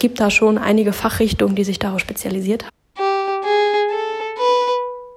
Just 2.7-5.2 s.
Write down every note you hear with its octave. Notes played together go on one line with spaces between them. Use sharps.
G4
G#4
A4
B4